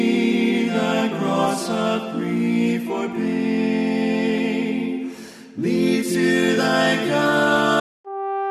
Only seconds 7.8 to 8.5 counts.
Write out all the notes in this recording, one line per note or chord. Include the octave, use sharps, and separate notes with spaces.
G4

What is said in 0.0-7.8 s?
the cross of grief or pain. Lead to thy God